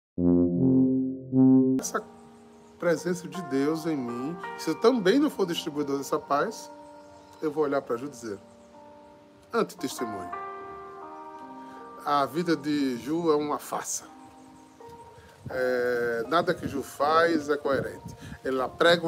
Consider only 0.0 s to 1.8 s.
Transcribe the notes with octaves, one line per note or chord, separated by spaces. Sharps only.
F2
C3
C3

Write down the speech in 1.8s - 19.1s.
essa presença de Deus em mim, se eu também não for distribuidor dessa paz, eu vou olhar para Ju dizer: antitestemunho. A vida de Ju é uma farsa. É, nada que Ju faz é coerente. Ela prega